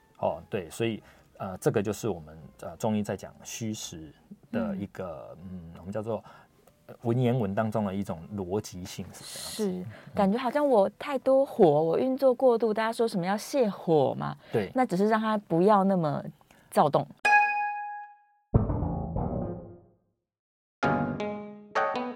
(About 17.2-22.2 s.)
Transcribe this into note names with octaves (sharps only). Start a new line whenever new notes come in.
G#5
G#2 G3 A3
E1 G2 G#3 D4
A1 E2 C#3
D#1 B1 G2
G#2 F3
G1 D#2 B2 C#4 G#4 F5
G#3
A4 C#5 D#5 F#5 G5
B3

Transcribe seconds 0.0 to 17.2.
哦，对，所以呃，这个就是我们呃中医在讲虚实的一个嗯，嗯，我们叫做。文言文当中的一种逻辑性是是，感觉好像我太多火，我运作过度，大家说什么要泻火嘛？对，那只是让它不要那么躁动。